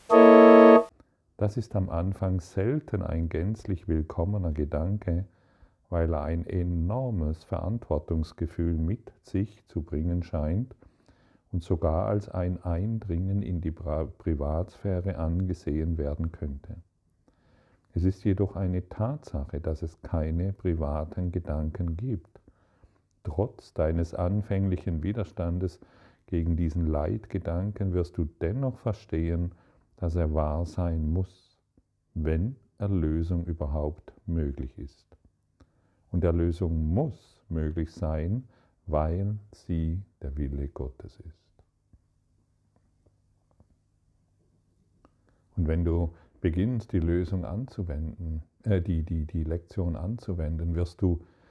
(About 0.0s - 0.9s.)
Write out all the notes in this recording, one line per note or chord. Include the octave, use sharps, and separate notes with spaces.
A#3 E4 A4 C#5 D#5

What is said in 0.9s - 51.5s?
Das ist am Anfang selten ein gänzlich willkommener Gedanke, weil er ein enormes Verantwortungsgefühl mit sich zu bringen scheint und sogar als ein Eindringen in die Privatsphäre angesehen werden könnte. Es ist jedoch eine Tatsache, dass es keine privaten Gedanken gibt. Trotz deines anfänglichen Widerstandes gegen diesen Leitgedanken wirst du dennoch verstehen, dass er wahr sein muss, wenn Erlösung überhaupt möglich ist. Und Erlösung muss möglich sein, weil sie der Wille Gottes ist. Und wenn du beginnst, die Lösung anzuwenden, äh, die, die, die Lektion anzuwenden, wirst du